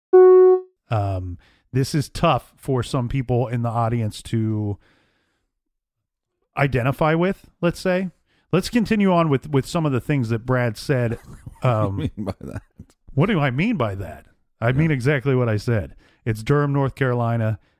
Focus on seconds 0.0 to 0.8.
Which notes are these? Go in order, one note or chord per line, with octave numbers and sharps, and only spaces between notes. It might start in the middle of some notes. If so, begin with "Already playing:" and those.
F#4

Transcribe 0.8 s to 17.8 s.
Um, this is tough for some people in the audience to identify with. Let's say. Let's continue on with with some of the things that Brad said. Um, I mean by that. What do I mean by that? I mean exactly what I said. It's Durham, North Carolina.